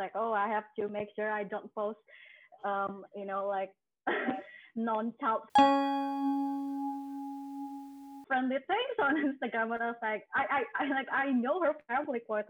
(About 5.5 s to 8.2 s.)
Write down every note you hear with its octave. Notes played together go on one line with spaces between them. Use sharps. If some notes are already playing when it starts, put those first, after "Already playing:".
C#4 G#5